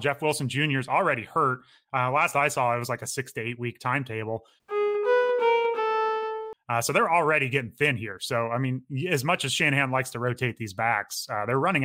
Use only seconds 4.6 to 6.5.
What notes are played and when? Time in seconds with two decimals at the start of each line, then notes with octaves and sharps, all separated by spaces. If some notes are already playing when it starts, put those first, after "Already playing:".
4.70 G#4
5.05 B4
5.40 A#4
5.76 A4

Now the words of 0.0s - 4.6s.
Jeff Wilson Jr. is already hurt. Uh, last I saw, it was like a six to eight week timetable.